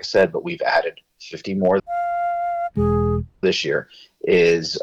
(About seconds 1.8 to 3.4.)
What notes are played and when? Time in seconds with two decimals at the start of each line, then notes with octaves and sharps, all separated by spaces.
1.88 F5
2.77 E1 G#3 G#4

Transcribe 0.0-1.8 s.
I said, but we've added 50 more